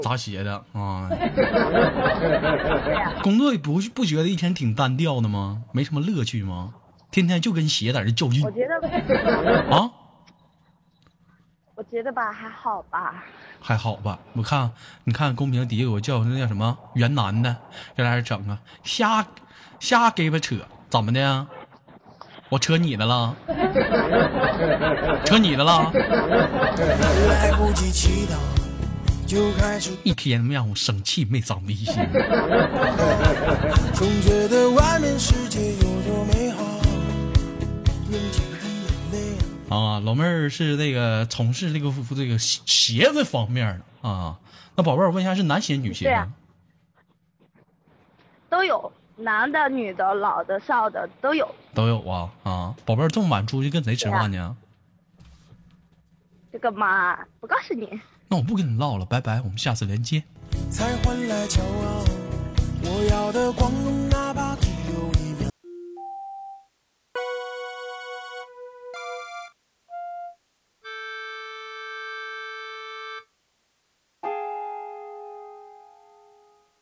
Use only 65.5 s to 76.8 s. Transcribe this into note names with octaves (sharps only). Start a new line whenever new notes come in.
F4
G5
B4 F#5 C#6 F#6
F5 D6
F5
A4 D6 G6
G#4 F5 G5 A5